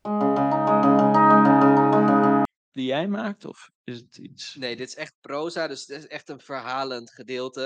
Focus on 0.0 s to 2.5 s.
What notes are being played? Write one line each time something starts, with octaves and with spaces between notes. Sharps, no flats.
G#3
C#3
C#3
D#4
G#3
C#3
C#3
D#4
G#3
C#3
C#3
D#4
G#3
C#3
C#3